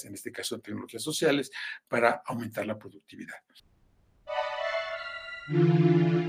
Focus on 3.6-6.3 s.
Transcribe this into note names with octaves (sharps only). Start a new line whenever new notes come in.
D5 D#5 F#5 A5 B5
E5 C#6 F#6 A6 C7
F6 B6
D3 E3 F4